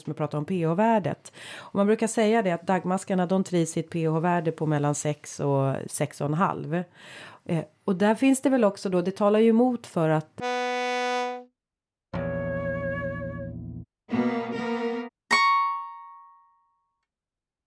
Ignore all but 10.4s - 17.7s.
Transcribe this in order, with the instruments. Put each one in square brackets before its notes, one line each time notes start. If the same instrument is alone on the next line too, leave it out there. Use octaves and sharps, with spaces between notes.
[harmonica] B3
[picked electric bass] A#1 E2 [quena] C#5
[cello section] B2 A#3 B3
A#3 B3 A#4
[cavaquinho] A#5 C#6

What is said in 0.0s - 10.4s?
som jag pratar om pH-värdet. Och man brukar säga det att dagmaskarna de trivs i ett pH-värde på mellan 6 och 6,5. Eh, och där finns det väl också då, det talar ju emot för att